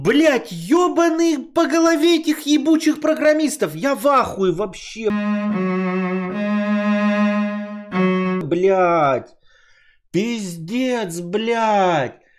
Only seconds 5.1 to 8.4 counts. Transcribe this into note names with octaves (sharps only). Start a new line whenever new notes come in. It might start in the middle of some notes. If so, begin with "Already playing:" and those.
Already playing: G#3
F#3
G#3
F#3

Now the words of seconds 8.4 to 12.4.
блядь. Пиздец, блядь.